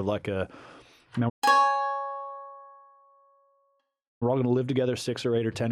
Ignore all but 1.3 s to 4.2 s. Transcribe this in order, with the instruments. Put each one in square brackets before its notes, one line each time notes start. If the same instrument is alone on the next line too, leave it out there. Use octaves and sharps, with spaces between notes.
[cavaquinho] C#5 G#5